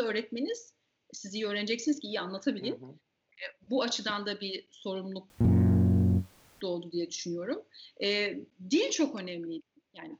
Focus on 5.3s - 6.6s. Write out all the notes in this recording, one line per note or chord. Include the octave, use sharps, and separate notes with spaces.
F#2 A#2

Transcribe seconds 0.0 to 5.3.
öğretmeniz, siz iyi öğreneceksiniz ki iyi anlatabilin. Hı hı. E, bu açıdan da bir sorumluluk